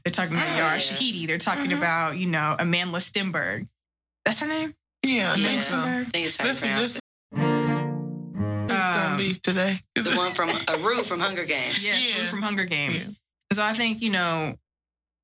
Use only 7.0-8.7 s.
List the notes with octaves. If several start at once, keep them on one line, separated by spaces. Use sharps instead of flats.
D3 F3 A#3
G#2